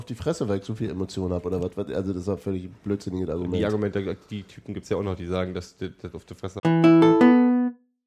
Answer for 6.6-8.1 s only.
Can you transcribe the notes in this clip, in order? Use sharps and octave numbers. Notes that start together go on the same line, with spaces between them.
E3
E4
A4
B3